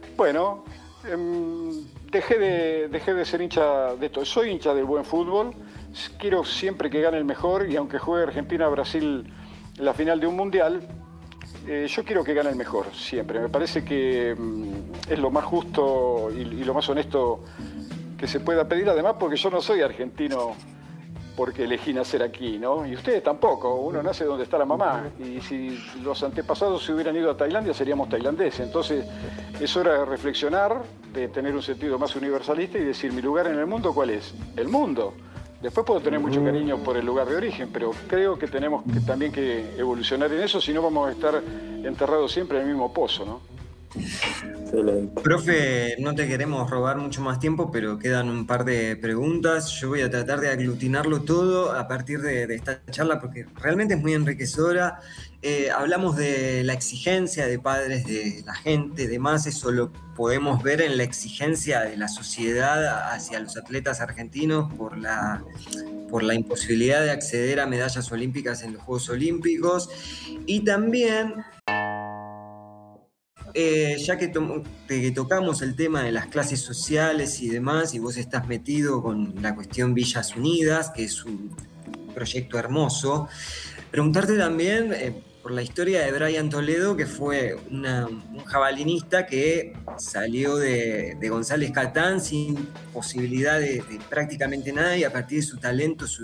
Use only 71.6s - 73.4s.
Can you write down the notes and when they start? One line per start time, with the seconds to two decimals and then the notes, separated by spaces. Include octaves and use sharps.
71.68 G#2 A4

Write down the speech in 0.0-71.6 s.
bueno, em, dejé, de, dejé de ser hincha de todo. Soy hincha del buen fútbol, quiero siempre que gane el mejor, y aunque juegue Argentina-Brasil en la final de un mundial, eh, yo quiero que gane el mejor, siempre. Me parece que em, es lo más justo y lo más honesto que se pueda pedir, además porque yo no soy argentino porque elegí nacer aquí, ¿no? Y ustedes tampoco, uno nace donde está la mamá. Y si los antepasados se hubieran ido a Tailandia, seríamos tailandeses. Entonces, es hora de reflexionar, de tener un sentido más universalista y decir, mi lugar en el mundo, ¿cuál es? El mundo. Después puedo tener mucho cariño por el lugar de origen, pero creo que tenemos también que evolucionar en eso, si no vamos a estar enterrados siempre en el mismo pozo, ¿no? Excelente. Profe, no te queremos robar mucho más tiempo, pero quedan un par de preguntas. Yo voy a tratar de aglutinarlo todo a partir de, esta charla porque realmente es muy enriquecedora. Eh, hablamos de la exigencia de padres de la gente, demás, eso lo podemos ver en la exigencia de la sociedad hacia los atletas argentinos por la, por la imposibilidad de acceder a medallas olímpicas en los Juegos Olímpicos y también